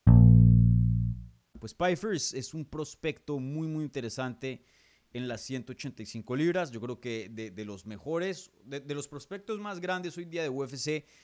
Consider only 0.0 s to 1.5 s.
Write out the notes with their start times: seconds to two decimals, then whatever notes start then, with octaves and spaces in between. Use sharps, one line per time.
0.07 A#1